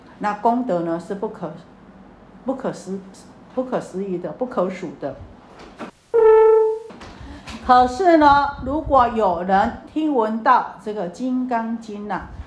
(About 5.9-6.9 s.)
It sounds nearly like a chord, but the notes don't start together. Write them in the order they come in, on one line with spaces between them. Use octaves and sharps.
A#4 A4 A5